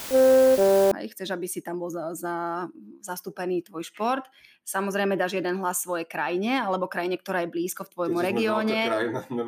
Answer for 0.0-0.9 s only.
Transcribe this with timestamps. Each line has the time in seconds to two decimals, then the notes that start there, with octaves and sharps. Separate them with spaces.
0.12 C4
0.58 G3